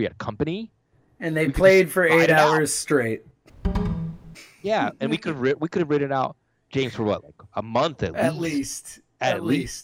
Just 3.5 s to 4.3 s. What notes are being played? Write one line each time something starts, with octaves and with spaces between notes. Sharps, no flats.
G3
G#3
E3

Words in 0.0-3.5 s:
We had company. And they we played for eight hours straight.